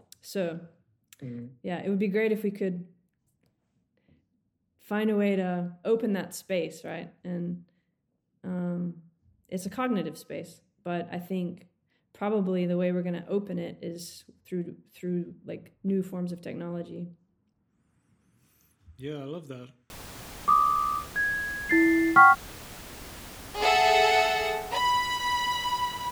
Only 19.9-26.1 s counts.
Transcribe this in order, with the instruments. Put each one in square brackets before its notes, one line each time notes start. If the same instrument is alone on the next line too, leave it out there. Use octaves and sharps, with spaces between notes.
[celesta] D6 D#6
G#6
E4 A6 C7
F#5 G5 C#6 F6 B6
[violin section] G#4 A4 E5 F#5
B5